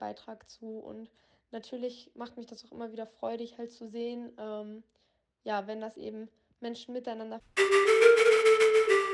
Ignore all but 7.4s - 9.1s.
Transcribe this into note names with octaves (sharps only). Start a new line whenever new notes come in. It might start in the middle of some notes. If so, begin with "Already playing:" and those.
G4
G4
A4
A#4
A4
A#4
A4
A4
A4
A4
G4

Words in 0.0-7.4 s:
Beitrag zu. Und natürlich macht mich das auch immer wieder freudig, halt zu sehen, ähm, ja, wenn das eben Menschen miteinander